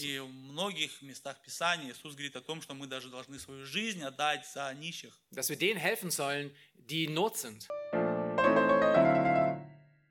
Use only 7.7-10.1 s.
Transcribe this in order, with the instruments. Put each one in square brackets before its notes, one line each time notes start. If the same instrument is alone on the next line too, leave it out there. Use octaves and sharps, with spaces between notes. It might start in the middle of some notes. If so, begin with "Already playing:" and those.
Already playing: [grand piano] D5
A#2 F3 A3 D4
C5
E3 A3 C4 D#4 C#5
C5
C#5
D#5
D3 F#3 A3 C4 E4 E5
F5
E5
F5
E5